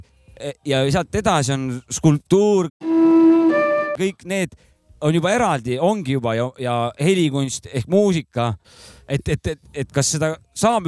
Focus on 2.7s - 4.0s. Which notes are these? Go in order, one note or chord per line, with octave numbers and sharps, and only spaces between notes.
E4
D5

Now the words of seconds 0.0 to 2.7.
eh, ja sealt edasi on skulptuur,